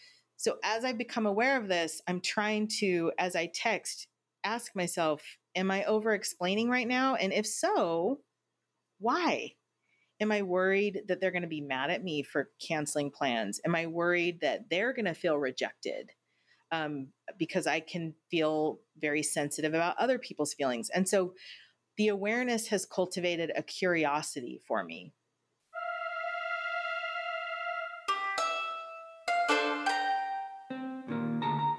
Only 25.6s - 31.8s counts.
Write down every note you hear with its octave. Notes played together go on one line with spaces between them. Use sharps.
E5 F5 F6
G4
E5 E6
F5
D4 A4 C5 F5
G5 A#5
C4
A#2 D#3 A#3
D2 G#4 A5 A#5
A#5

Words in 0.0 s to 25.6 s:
So as I become aware of this, I'm trying to, as I text, ask myself, am I over explaining right now? And if so, why? Am I worried that they're going to be mad at me for canceling plans? Am I worried that they're going to feel rejected? Um, because I can feel very sensitive about other people's feelings. And so the awareness has cultivated a curiosity for me